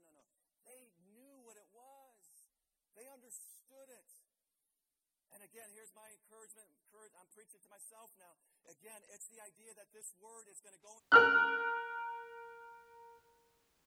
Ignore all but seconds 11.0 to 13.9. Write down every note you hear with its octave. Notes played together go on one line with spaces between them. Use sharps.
A#4 F6 F#6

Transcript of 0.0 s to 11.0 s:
no, no. They knew what it was. They understood it. And again, here's my encouragement. I'm preaching to myself now. Again, it's the idea that this word is going to go